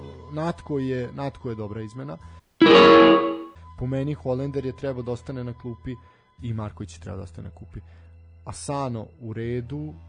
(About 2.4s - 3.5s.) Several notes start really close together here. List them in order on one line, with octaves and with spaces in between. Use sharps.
E4 A#4 G#4 C#5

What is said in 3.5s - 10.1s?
Po meni Holender je trebao da ostane na klupi i Marković je trebao da ostane na klupi. Asano u redu,